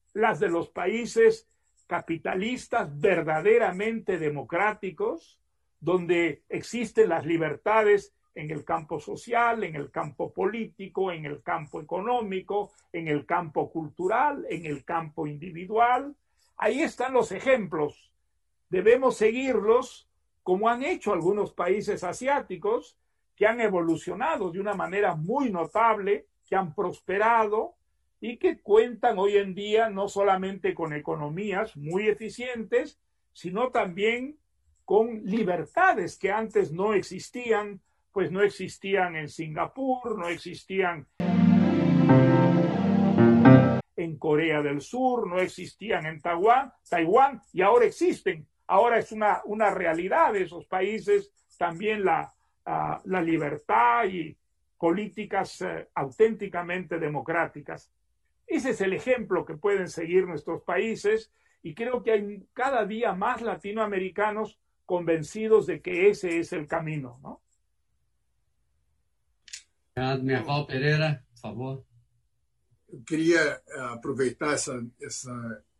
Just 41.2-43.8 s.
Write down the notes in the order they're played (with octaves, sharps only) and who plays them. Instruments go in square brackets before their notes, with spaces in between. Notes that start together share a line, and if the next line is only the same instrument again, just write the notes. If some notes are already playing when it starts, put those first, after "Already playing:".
Already playing: [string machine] G2 F3 A#3 D4
D3 F3 C4 E4
[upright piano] C3
[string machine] G2 E3 G3 A#3
[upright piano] A#2
C3